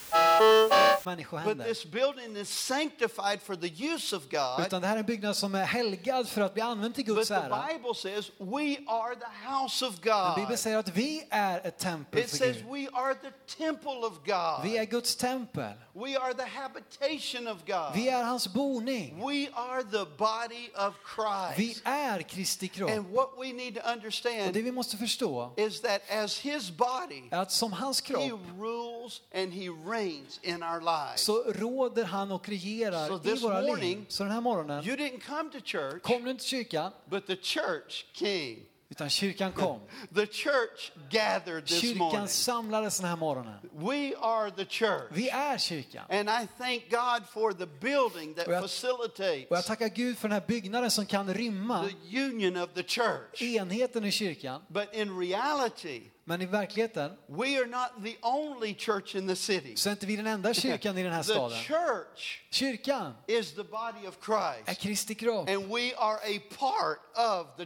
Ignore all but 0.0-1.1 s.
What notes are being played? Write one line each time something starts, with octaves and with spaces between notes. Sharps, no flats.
E5 G#5
A3 A4
C#5 D5 G5